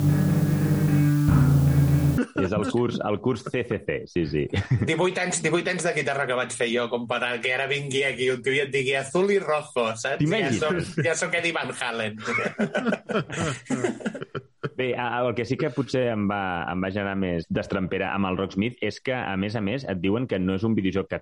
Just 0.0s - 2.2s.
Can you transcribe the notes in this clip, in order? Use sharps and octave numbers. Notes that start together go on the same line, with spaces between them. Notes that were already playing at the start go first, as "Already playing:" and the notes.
Already playing: G2 D3
F#3
E3
E3
D#3
D#3
D3
E2 C#3
D3
D3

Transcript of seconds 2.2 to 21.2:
És el curs, el curs CCC, sí, sí. 18 anys, 18 anys de guitarra que vaig fer jo, com per que ara vingui aquí un tio i et digui azul i rojo, saps? Ja soc, ja soc Eddie Van Halen. Bé, el que sí que potser em va, em va generar més destrempera amb el Rocksmith és que, a més a més, et diuen que no és un videojoc que